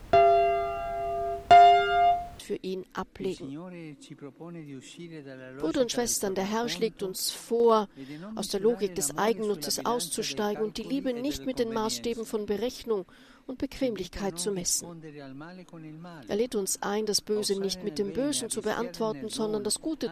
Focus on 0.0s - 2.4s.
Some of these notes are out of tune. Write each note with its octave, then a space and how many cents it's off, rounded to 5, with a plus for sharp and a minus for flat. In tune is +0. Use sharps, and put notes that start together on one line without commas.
G4 +30 F5 -40
G4 +40 F5 +0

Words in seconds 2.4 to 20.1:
für ihn ablegen. Brüder und Schwestern, der Herr schlägt uns vor, aus der Logik des Eigennutzes auszusteigen und die Liebe nicht mit den Maßstäben von Berechnung und Bequemlichkeit zu messen. Er lädt uns ein, das Böse nicht mit dem Bösen zu beantworten, sondern das Gute